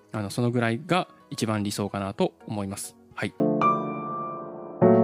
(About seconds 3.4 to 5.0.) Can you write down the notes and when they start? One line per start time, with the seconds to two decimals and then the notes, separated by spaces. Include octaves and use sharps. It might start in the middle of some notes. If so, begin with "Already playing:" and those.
Already playing: D3 F3 A3
3.61 D6
4.81 A#2 F#3 A3